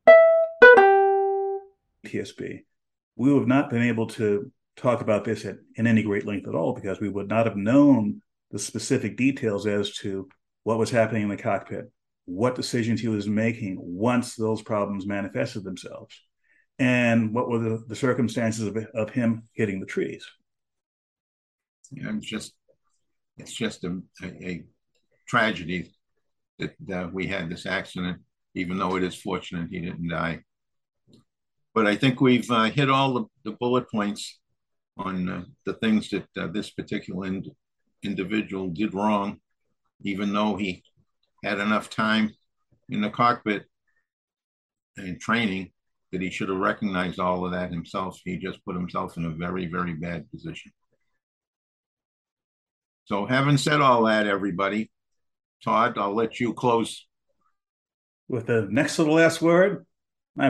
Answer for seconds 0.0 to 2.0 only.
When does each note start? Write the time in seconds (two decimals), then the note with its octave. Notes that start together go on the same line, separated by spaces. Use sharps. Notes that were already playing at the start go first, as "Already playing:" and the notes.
0.07 E5
0.62 B4
0.77 G4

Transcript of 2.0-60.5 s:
ATSB, we would have not been able to talk about this at, in any great length at all because we would not have known the specific details as to what was happening in the cockpit, what decisions he was making once those problems manifested themselves, and what were the, the circumstances of, of him hitting the trees. Yeah, it's just it's just a, a, a tragedy that, that we had this accident, even though it is fortunate he didn't die. But I think we've uh, hit all the, the bullet points on uh, the things that uh, this particular ind- individual did wrong, even though he had enough time in the cockpit and training that he should have recognized all of that himself. He just put himself in a very, very bad position. So, having said all that, everybody, Todd, I'll let you close. With the next to the last word, my